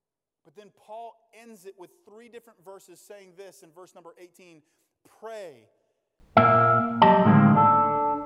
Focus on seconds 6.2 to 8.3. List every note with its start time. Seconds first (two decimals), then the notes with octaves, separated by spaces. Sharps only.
6.37 A#2 A#3 E5
7.02 F#3 G3 G4 D#5 A5
7.25 A2 D3 D#3 G#3 A#3 C4
7.55 D4 A4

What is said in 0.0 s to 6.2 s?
But then Paul ends it with three different verses saying this in verse number 18 pray